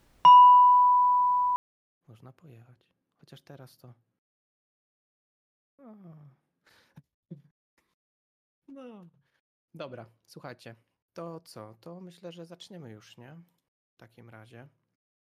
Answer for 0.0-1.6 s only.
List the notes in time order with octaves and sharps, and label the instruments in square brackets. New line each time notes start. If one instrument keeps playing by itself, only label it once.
[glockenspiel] B5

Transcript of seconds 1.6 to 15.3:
Można pojechać. Chociaż teraz to. No. Dobra, słuchajcie. To co? To myślę, że zaczniemy już, nie? W takim razie.